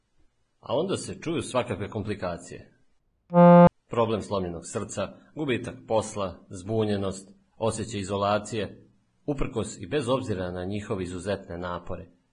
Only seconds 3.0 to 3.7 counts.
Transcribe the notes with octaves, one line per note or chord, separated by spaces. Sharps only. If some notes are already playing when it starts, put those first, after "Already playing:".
F3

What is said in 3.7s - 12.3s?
Problem slomljenog srca, gubitak posla, zbunjenost, osjećaj izolacije, uprkos i bez obzira na njihove izuzetne napore,